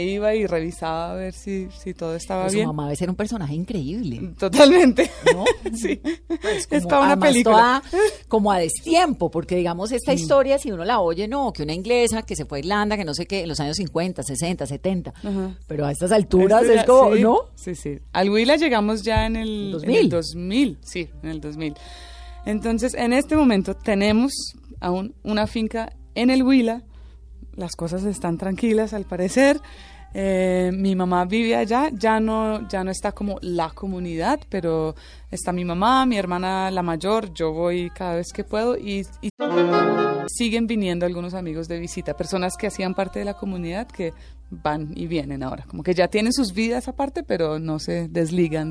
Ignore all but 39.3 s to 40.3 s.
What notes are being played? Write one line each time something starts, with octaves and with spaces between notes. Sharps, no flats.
B3 D4
F3
C#4 F4
D2 F4 G#4
D3 F3 F4 G#4